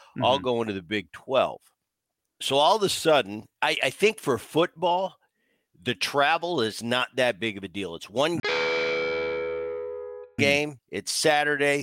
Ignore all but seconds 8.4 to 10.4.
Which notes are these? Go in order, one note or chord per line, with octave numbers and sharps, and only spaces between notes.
G#4 B4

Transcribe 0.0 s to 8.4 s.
all Mhm. going to the Big Twelve so all of a sudden, I, I think for football, the travel is not that big of a deal. It's one Mhm.